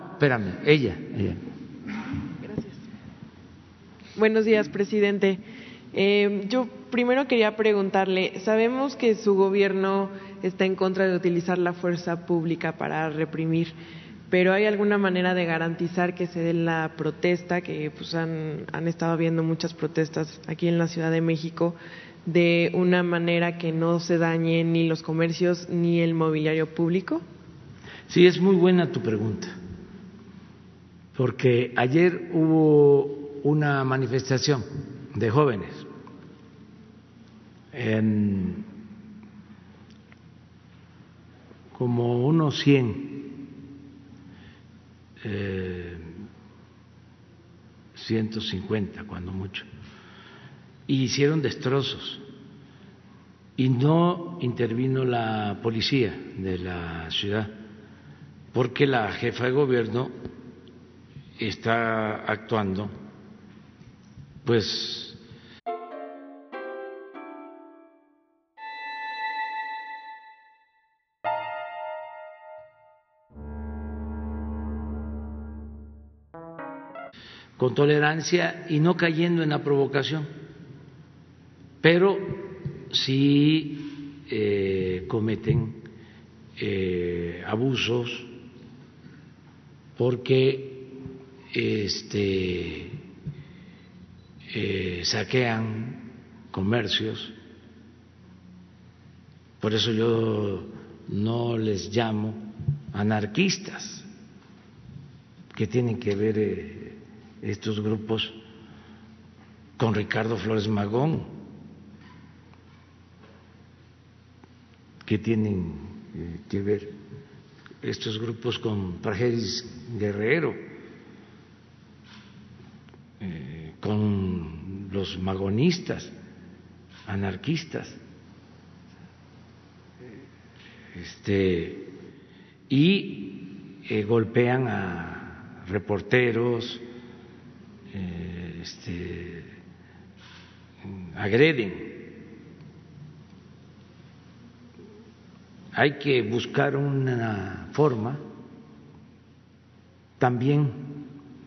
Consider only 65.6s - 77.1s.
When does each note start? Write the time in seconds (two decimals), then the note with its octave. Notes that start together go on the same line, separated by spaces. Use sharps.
65.66 F4 A4 F5
65.91 C#4 C5 D5 D#5
66.52 E4 F#4 G4 C5
67.14 D4 E4 F#4
68.60 A5 B6
71.24 D#5 F5 A5 A#5
73.33 D2 G#2
76.34 E3
76.59 C#4 D#4 B4
76.95 E5 F5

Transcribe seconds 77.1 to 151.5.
con tolerancia y no cayendo en la provocación, pero sí eh, cometen eh, abusos porque este, eh, saquean comercios. Por eso yo no les llamo anarquistas, que tienen que ver eh, estos grupos con Ricardo Flores Magón, que tienen eh, que ver estos grupos con Prajeris Guerrero, eh, con los magonistas, anarquistas este, y eh, golpean a reporteros, eh, este, agreden. Hay que buscar una forma también